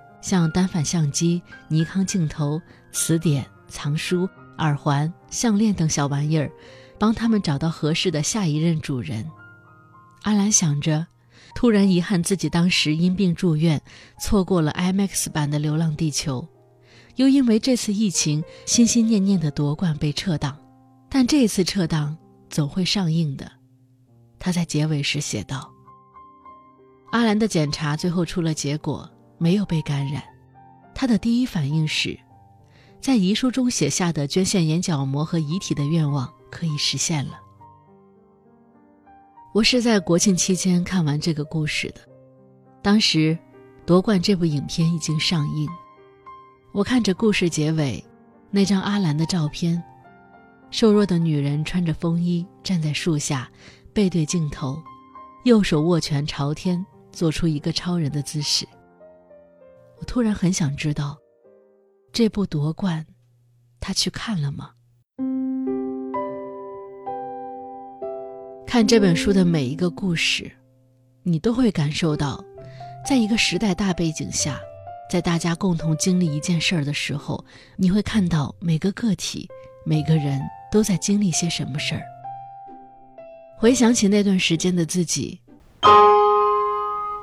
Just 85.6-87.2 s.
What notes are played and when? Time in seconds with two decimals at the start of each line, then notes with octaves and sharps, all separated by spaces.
85.83 G#4 C6 D#6 G7